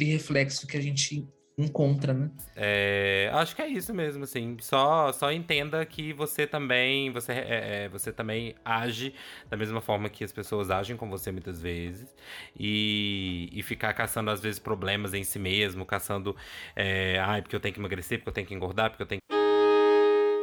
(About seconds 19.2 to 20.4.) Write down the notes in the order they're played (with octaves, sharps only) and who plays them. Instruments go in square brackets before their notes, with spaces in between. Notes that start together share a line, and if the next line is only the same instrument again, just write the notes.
[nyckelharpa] D#4 G#4